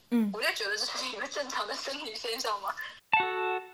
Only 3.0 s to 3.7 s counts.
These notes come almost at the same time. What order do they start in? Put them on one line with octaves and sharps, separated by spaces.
A5 F#5 F#4 A4